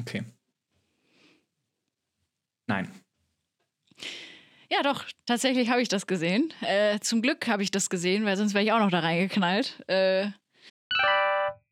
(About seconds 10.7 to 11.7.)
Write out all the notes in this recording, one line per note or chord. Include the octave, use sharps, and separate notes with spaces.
D5 G5 B5 E6 F#6